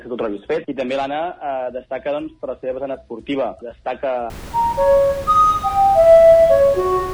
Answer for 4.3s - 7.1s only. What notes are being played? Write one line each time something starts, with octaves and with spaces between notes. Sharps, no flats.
A#5
C#5
D#6
G5
E5
C#5
F#4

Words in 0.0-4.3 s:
tu trobis fet. I també l'Anna eh, destaca doncs, per la seva vessant esportiva, destaca